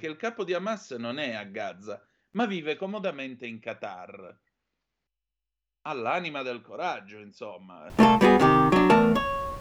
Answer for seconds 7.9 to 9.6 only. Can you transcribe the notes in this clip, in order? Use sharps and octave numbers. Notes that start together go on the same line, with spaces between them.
C2 A3 A#3 A4
G3 B3 F#4 G#4
C3 D#3 G4
F#3 D4
E2 A3 A#4 A5
C#5